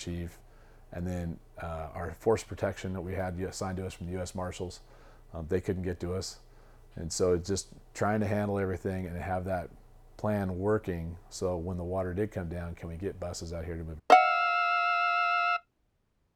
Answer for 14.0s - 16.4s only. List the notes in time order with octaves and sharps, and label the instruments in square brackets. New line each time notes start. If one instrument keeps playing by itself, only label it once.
[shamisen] D#5 F#5 [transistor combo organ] F5 E6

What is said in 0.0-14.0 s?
chief, and then uh, our force protection that we had assigned to us from the U.S. Marshals. Um, they couldn't get to us, and so just trying to handle everything and have that plan working. So when the water did come down, can we get buses out here to move